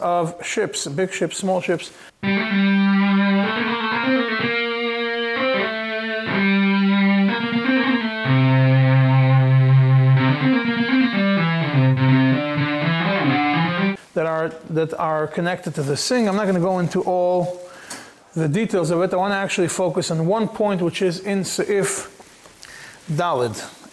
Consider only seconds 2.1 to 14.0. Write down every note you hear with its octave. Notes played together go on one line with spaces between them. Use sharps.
G3
A3
G3
A3
A#3
A3
A#3
A3
A#3
C4
A#3
A3
A#3
C4
G3
A3
F3
G3
A#3
A#3
A#3
C4
A#3
C4
A#3
A3
C3
C3
D3
C4
A#3
A#3
A#3
C4
A#3
G3
E3
D3
C3
C3
C3
D3
D3
E3
F3
G3
C3
D3
E3
F3
G3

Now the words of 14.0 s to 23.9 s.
that are, that are connected to the Sing. I'm not going to go into all the details of it. I want to actually focus on one point, which is in Seif Dalid.